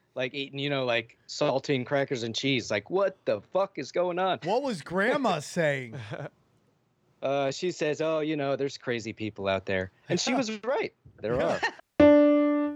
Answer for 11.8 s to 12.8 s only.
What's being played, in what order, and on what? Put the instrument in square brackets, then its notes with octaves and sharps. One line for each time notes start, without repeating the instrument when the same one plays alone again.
[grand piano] D4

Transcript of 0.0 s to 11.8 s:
like eating, you know, like saltine crackers and cheese. Like, what the fuck is going on? What was Grandma saying? Uh, she says, "Oh, you know, there's crazy people out there," and she was right. There are.